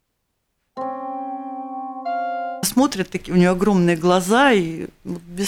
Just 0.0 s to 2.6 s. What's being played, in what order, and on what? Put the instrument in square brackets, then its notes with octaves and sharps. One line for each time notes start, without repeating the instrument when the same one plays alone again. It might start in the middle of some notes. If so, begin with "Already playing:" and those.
[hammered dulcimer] C4 C#4 [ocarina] G5
[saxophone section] F5